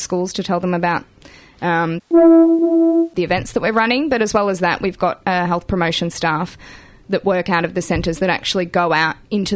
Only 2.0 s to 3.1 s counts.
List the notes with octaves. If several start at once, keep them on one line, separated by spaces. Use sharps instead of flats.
E4
E4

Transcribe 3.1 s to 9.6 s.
the events that we're running, but as well as that, we've got uh, health promotion staff that work out of the centres that actually go out into